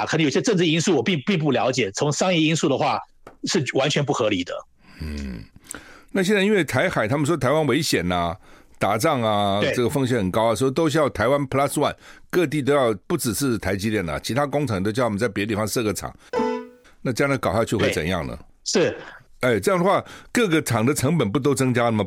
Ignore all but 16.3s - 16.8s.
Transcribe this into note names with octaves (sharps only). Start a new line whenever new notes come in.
B3 A4 B4